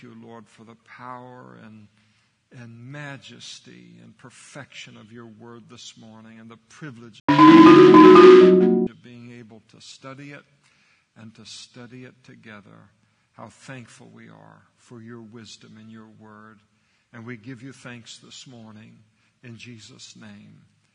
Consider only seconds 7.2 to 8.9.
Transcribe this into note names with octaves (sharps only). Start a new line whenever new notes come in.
D3 D4
D#4
F3 A3 C4 E4
D#4
D3 F4
F#4
F#3 A#3 D4
D#4
G3 F#4
F4
C4 F#4
F#3
A#3 D4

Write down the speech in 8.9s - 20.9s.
of being able to study it and to study it together. How thankful we are for your wisdom and your word. And we give you thanks this morning in Jesus' name.